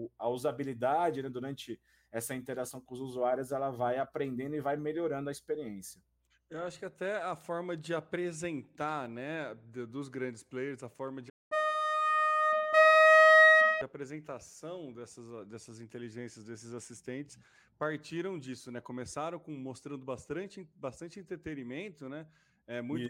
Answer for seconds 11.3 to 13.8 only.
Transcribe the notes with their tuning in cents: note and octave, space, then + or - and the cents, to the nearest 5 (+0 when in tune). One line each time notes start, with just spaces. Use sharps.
D#5 -15
D#5 +25